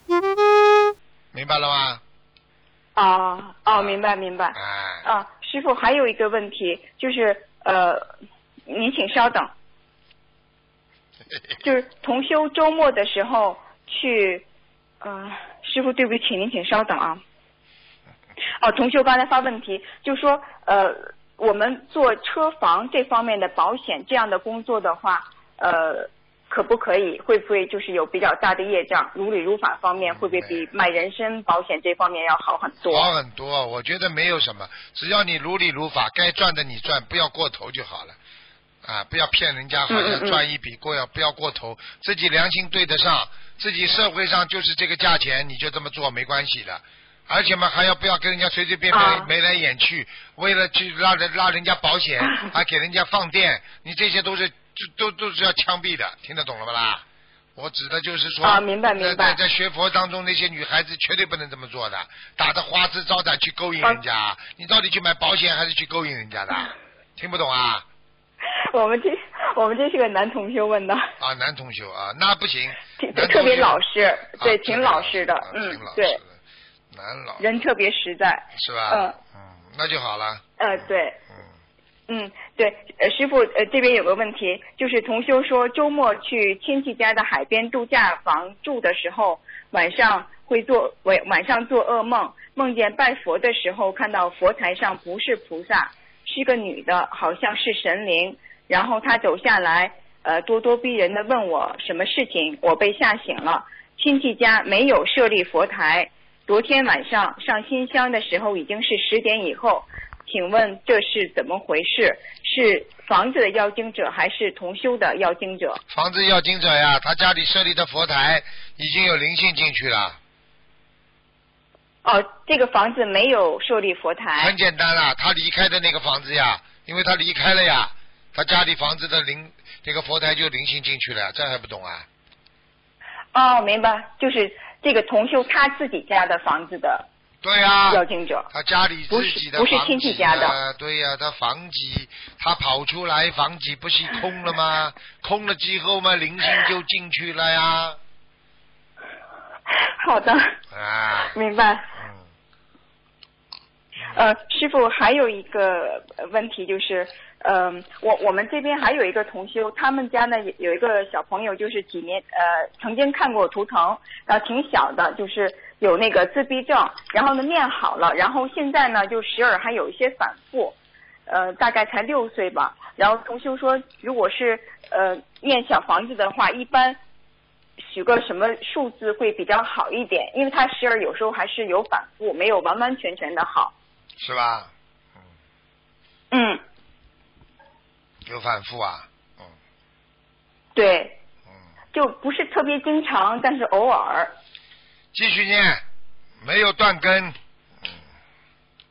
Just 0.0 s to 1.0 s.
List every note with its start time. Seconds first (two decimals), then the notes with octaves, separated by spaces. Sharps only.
0.09 F4
0.21 G4
0.36 G#4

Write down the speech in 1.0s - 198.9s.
明白了吗？哦哦，明白明白。哎，啊，师傅还有一个问题就是呃，您请稍等，就是同修周末的时候去，呃，师傅对不起，您请稍等啊。哦，同修刚才发问题，就说呃，我们做车房这方面的保险这样的工作的话，呃，可不可以？会不会就是有比较大的业障？如理如法方面会不会比买人身保险这方面要好很多？好很多，我觉得没有什么，只要你如理如法，该赚的你赚，不要过头就好了。啊，不要骗人家，好像赚一笔过要不要过头，自己良心对得上，自己社会上就是这个价钱，你就这么做没关系的。而且嘛，还要不要跟人家随随便便啊眉来眼去，为了去拉人拉人家保险，还给人家放电，你这些都是都都都是要枪毙的，听得懂了吧啦？我指的就是说，啊明白明白在学佛当中，那些女孩子绝对不能这么做的，打着花枝招展去勾引人家，啊你到底去买保险还是去勾引人家的？听不懂啊？我们这我们这是个男同学问的，啊，男同学啊，那不行挺，特别老实，对，挺老实的啊，嗯挺老，实对，，男老人特别实在，是吧？嗯。嗯，那就好了。呃，对，嗯，嗯，对，呃，师傅，呃，这边有个问题，就是同修说周末去亲戚家的海边度假房住的时候，晚上会做晚晚上做噩梦，梦见拜佛的时候看到佛台上不是菩萨，是个女的，好像是神灵，然后她走下来，呃，咄咄逼人的问我什么事情，我被吓醒了。亲戚家没有设立佛台，昨天晚上上新香的时候已经是十点以后，请问这是怎么回事？是房子的要经者还是同修的要经者？房子要经者呀，他家里设立的佛台已经有灵性进去了，哦，这个房子没有设立佛台很。简单啦，他离开的那个房子呀，因为他离开了呀，他家里房子的灵那个佛台就灵性进去了，这还不懂啊？哦，明白，就是这个同修他自己家的房子的对呀、要经者。他家里自己的不是亲戚家的的，对呀、他房脊他跑出来，房脊不是空了吗？空了之后嘛，灵性就进去了呀，好的，啊，明白。呃，师傅还有一个问题就是，嗯、我我们这边还有一个同修，他们家呢有有一个小朋友，就是几年呃曾经看过图腾，然后挺小的，就是有那个自闭症，然后呢念好了，然后现在呢就时而还有一些反复，呃大概才六岁吧。然后同修说，如果是呃念小房子的话，一般许个什么数字会比较好一点，因为他时而有时候还是有反复，没有完完全全的好。是吧？嗯，嗯，有反复啊，嗯对，嗯，就不是特别经常，但是偶尔。继续念，没有断根，嗯，